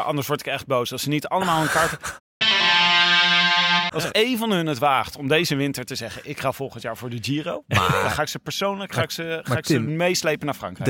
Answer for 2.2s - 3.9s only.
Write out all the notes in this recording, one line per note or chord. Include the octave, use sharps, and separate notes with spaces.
A3
G3
F3